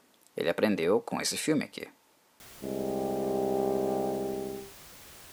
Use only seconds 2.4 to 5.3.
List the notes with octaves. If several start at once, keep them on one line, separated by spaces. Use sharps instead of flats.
C2 G#3 G4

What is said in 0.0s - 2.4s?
Ele aprendeu com esse filme aqui.